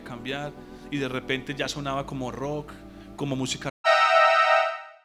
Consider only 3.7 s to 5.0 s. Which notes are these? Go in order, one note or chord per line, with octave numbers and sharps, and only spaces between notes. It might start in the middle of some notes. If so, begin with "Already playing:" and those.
D#5 E5 F#5 G5 A#5 E6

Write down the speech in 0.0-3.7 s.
a cambiar y de repente ya sonaba como rock, como música